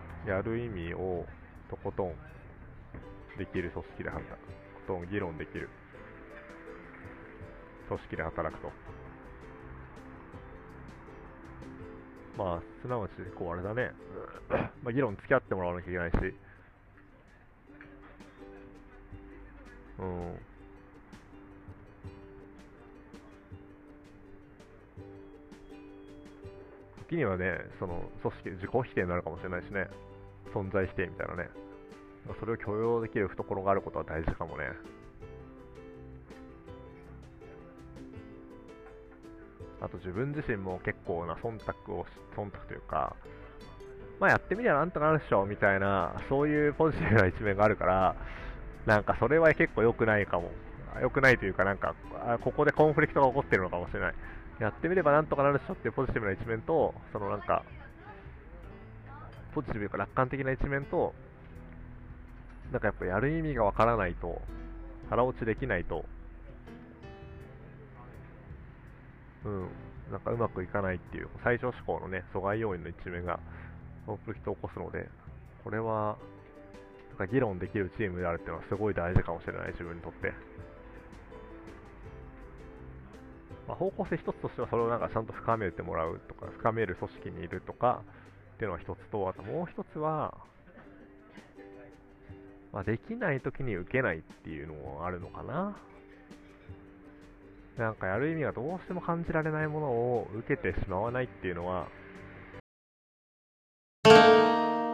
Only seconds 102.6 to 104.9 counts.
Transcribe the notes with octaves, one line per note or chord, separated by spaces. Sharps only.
A3
A#3
D#4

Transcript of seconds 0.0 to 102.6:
織、やる意味をとことんできる組織で働く。とことん議論できる組織で働くと。まあ、すなわち、こうあれだね。まあ、議論付き合ってもらわなきゃいけないし。うん。時にはね、その組織、自己否定になるかもしれないしね。存在否定みたいなね。それを許容できる懐があることは大事かもね。あと自分自身も結構な忖度を、忖度というか、まあやってみりゃなんとかなるでしょ、みたいな、そういうポジティブな一面があるから、なんかそれは結構良くないかも。良くないというか、なんか、ここでコンフリクトが起こってるのかもしれない。やってみればなんとかなるでしょっていうポジティブな一面と、そのなんか、ポジティブというか楽観的な一面と、なんかやっぱやる意味がわからないと、腹落ちできないと、うん、なんかうまくいかないっていう、最小志向のね、阻害要因の一面がコンフリクトを起こすので、これは、なんか議論できるチームであるっていうのはすごい大事かもしれない、自分にとって。まあ、方向性一つとしてはそれをなんかちゃんと深めてもらうとか、深める組織にいるとかっていうのは一つと、あともう一つは、まあ、できない時に受けないっていうのもあるのかな。なんかやる意味がどうしても感じられないものを受けてしまわないっていうのは